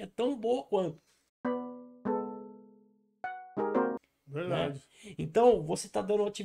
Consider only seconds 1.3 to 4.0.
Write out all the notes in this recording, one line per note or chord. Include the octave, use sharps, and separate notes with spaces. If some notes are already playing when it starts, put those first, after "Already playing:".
B3 D5 B5
G#3 B3 A4
F#5
G#3 D#4 G4 G#4 A#4
A#3 C4 F#4 A#4 C5 D5